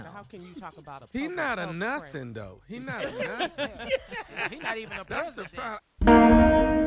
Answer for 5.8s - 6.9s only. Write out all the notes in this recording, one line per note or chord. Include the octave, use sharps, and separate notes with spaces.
G#3
A#3 D#4
A#3
C4